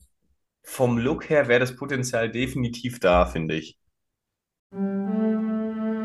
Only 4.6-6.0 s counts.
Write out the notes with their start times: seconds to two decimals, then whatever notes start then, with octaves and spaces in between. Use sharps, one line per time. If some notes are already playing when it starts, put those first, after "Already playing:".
4.73 G3
5.09 A3
5.45 A3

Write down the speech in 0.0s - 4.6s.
vom Look her wäre das Potenzial definitiv da, finde ich.